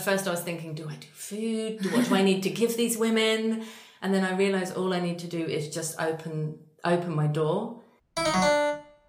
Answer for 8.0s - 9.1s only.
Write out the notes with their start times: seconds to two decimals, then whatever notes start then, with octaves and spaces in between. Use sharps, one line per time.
8.17 E4
8.25 D#4
8.34 F#3
8.42 D4